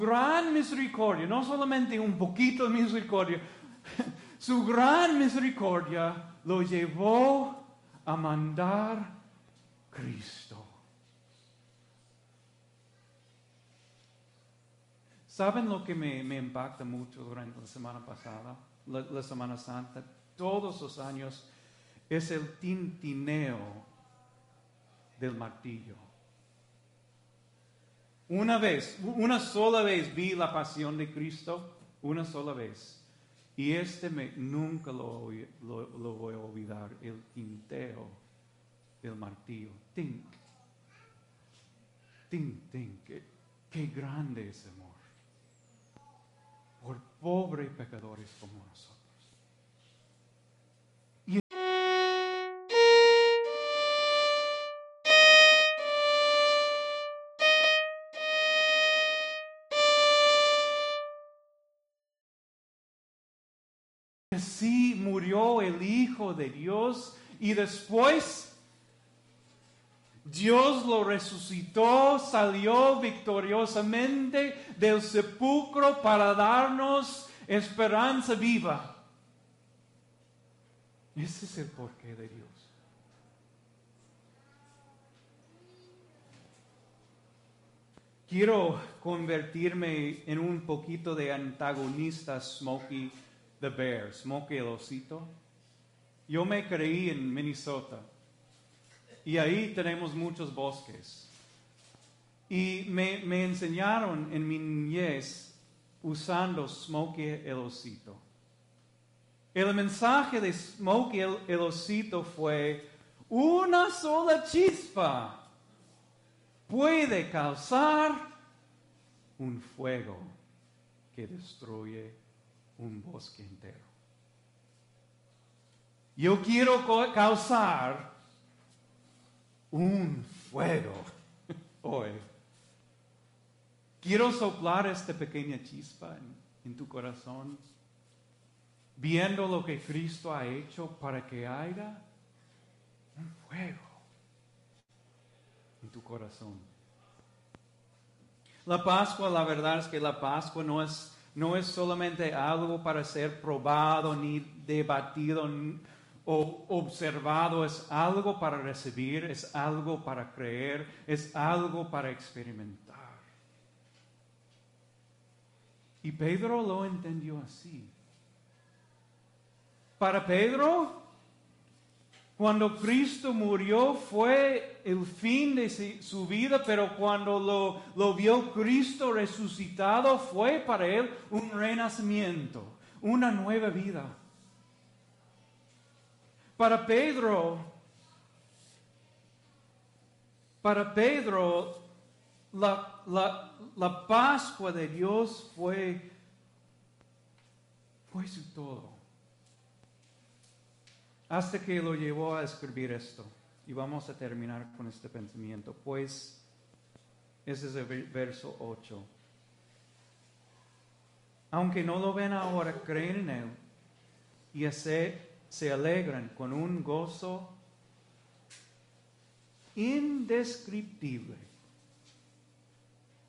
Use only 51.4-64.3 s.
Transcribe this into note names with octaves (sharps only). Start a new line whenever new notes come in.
F#4
A#4
D5
D#5
D5
D#5
D#5
D5